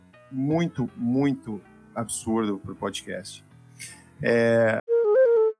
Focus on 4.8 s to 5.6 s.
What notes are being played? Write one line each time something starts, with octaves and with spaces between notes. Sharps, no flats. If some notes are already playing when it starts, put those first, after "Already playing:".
A#4
G#4
C5
A#4
A4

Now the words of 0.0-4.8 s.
muito, muito absurdo para o podcast. É,